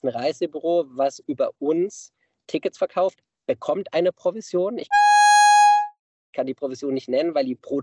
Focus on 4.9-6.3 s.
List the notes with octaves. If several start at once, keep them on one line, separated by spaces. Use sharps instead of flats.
G#5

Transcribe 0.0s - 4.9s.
ein Reisebüro, was über uns Tickets verkauft, bekommt eine Provision. Ich